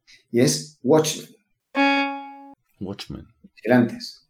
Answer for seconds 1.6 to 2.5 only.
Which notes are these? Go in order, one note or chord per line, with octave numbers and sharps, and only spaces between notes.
C#4